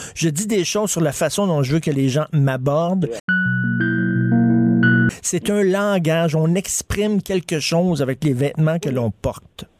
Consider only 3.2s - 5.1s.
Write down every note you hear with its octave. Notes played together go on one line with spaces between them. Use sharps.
F#3 F#6
B2
A#3
E4 G6
F#3
B2
A#3
E4
F#3
B2 F#6